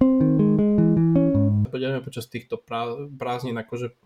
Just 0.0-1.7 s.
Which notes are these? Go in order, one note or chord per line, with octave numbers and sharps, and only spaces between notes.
C4
D#3
G#3
G#3
E3
E3
C#4
G#2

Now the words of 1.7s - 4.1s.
podielame počas týchto prázdnin, akože